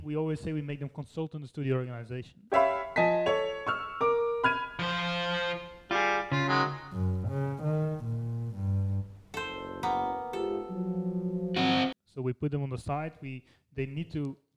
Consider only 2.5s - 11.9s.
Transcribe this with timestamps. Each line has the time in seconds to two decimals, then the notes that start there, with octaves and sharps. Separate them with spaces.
2.52 G4 C#5 E5 F5 B5
2.96 F3 D#5 G#5 A5 B6
3.26 A4 C#5 F7
3.67 C#6 E6 F6
4.01 A#4 D6
4.44 B5 F6 G#6 D#7
4.79 F3 C5
5.91 G3 F4 G#4
6.32 C#3 F4
6.48 D#3 F#3 G#3
6.93 F#2
7.29 C#3
7.63 D#3
8.04 A#2
8.55 G2
9.34 F#1 A4 C5
9.83 A#3 B3
10.33 G#2 F4 G4 A4
10.71 F3 F#3
11.56 C4 F#4 D#5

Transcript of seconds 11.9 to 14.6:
So we put them on the side. We they need to